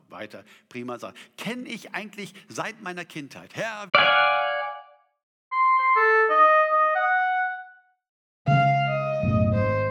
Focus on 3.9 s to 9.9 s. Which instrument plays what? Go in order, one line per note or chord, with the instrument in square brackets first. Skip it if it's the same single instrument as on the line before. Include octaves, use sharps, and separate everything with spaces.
[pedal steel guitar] D5 F5 F#5 G#5
[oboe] C6
C6
A4
D#5
D#5
F#5
[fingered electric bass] C#3 G#3 [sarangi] F5
[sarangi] D#5
[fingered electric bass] B1 F#2 A2
[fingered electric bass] G#1 [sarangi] C5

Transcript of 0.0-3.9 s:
weiter. Prima Sache. Kenne ich eigentlich seit meiner Kindheit. Herr,